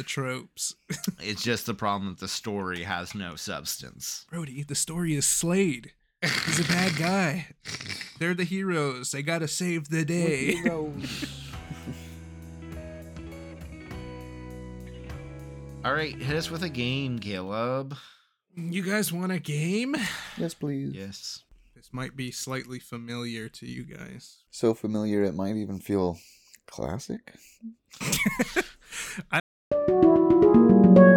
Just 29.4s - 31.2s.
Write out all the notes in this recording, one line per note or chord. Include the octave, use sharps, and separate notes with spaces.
D5
F#4
E4
E4
F4
G#4
A#3
G3
F#3
C#5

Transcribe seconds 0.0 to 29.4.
tropes. It's just the problem that the story has no substance. Brody, the story is Slade. He's a bad guy. They're the heroes. They gotta save the day. All right, hit us with a game, Caleb. You guys want a game? yes, please. Yes. This might be slightly familiar to you guys. So familiar, it might even feel classic. I